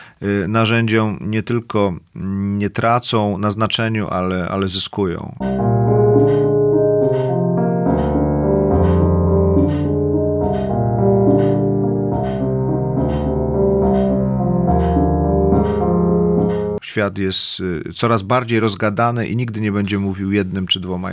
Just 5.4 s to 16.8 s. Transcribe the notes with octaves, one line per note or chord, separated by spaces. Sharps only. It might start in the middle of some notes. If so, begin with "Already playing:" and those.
Already playing: C2 G3
A#2
G#3
D3
G#3
D#4
C3
F3
A#3
D2
D3
G3
F2
D#3
G3
D3
G#3
D#4
C2
A#2
G3
D3
G3
A#3
C2
C3
D#3
D2
C3
G3
C2
C3
F3
D#2
D3
G3
G#2
F3
G#3
G#2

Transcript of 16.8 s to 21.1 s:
Świat jest coraz bardziej rozgadany i nigdy nie będzie mówił jednym czy dwoma